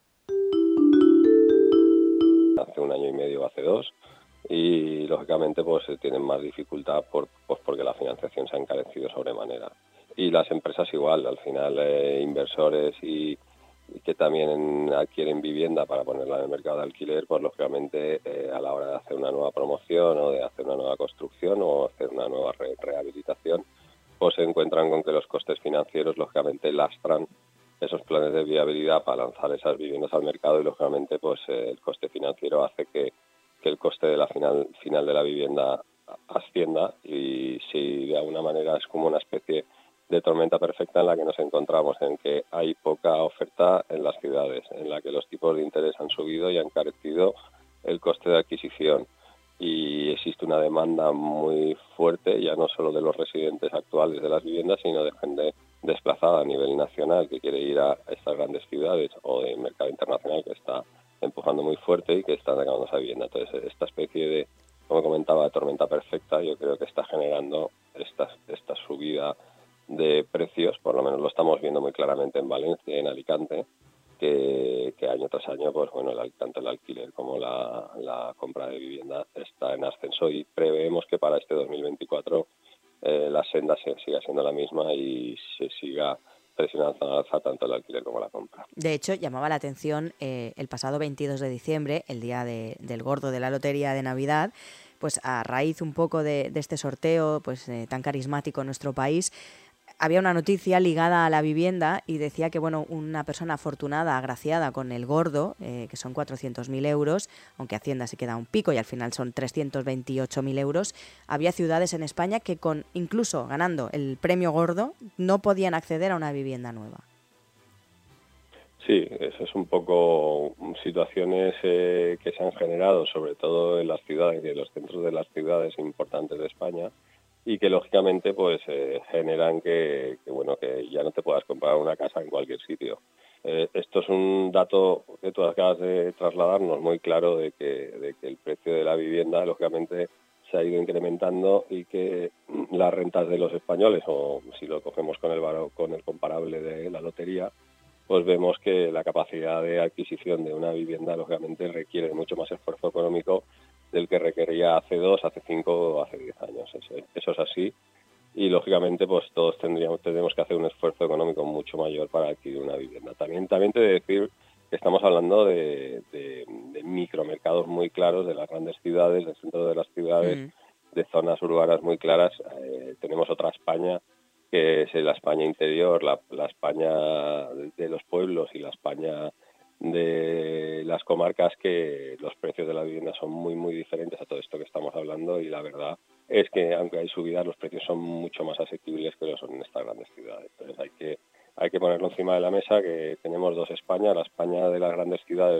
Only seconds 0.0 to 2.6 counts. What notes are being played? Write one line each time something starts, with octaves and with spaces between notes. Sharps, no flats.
G4
E4
D4
F#4
E4
A4
G4
E4
E4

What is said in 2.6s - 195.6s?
hace un año y medio o hace dos. Y lógicamente pues tienen más dificultad por, pues porque la financiación se ha encarecido sobremanera. Y las empresas igual al final eh, inversores y, que también adquieren vivienda para ponerla en el mercado de alquiler, pues lógicamente eh, a la hora de hacer una nueva promoción o de hacer una nueva construcción o hacer una nueva rehabilitación, pues se encuentran con que los costes financieros lógicamente lastran esos planes de viabilidad para lanzar esas viviendas al mercado y lógicamente pues eh, el coste financiero hace que, que el coste de la final, final de la vivienda ascienda y si de alguna manera es como una especie de tormenta perfecta en la que nos encontramos, en que hay poca oferta en las ciudades, en la que los tipos de interés han subido y han encarecido el coste de adquisición. Y existe una demanda muy fuerte, ya no solo de los residentes actuales de las viviendas, sino de gente desplazada a nivel nacional que quiere ir a estas grandes ciudades o de mercado internacional que está empujando muy fuerte y que está sacando esa vivienda. Entonces, esta especie de, como comentaba, tormenta perfecta, yo creo que está generando esta, esta subida de precios, por lo menos lo estamos viendo muy claramente en Valencia en Alicante, que, año tras año, pues bueno, el, tanto el alquiler como la, compra de vivienda está en ascenso y preveemos que para este 2024 eh, la senda siga siendo la misma y se siga presionando alza tanto el alquiler como la compra. De hecho, llamaba la atención eh, el pasado 22 de diciembre, el día del gordo de la lotería de Navidad, pues a raíz un poco de, este sorteo pues eh, tan carismático en nuestro país, había una noticia ligada a la vivienda y decía que bueno, una persona afortunada, agraciada con el gordo, eh, que son 400.000 euros, aunque Hacienda se queda un pico y al final son 328.000 euros, había ciudades en España que con incluso ganando el premio gordo no podían acceder a una vivienda nueva. Sí, eso es un poco situaciones eh, que se han generado, sobre todo en las ciudades y en los centros de las ciudades importantes de España, y que lógicamente pues eh, generan que, bueno que ya no te puedas comprar una casa en cualquier sitio. Eh, esto es un dato que tú acabas de trasladarnos muy claro de que, de que el precio de la vivienda lógicamente se ha ido incrementando y que las rentas de los españoles o si lo cogemos con el con el comparable de la lotería pues vemos que la capacidad de adquisición de una vivienda lógicamente requiere mucho más esfuerzo económico del que requería hace dos, hace cinco o hace diez años. Eso, es así. Y lógicamente, pues todos tendríamos, tenemos que hacer un esfuerzo económico mucho mayor para adquirir una vivienda. También, también te de decir que estamos hablando de, de, micromercados muy claros de las grandes ciudades, del centro de las ciudades, mm. de zonas urbanas muy claras. Eh, tenemos otra España que es la España interior, la, la España de los pueblos y la España de las comarcas que los precios de la vivienda son muy muy diferentes a todo esto que estamos hablando y la verdad es que aunque hay subidas los precios son mucho más asequibles que lo son en estas grandes ciudades. Entonces hay que hay que ponerlo encima de la mesa que tenemos dos España la España de las grandes ciudades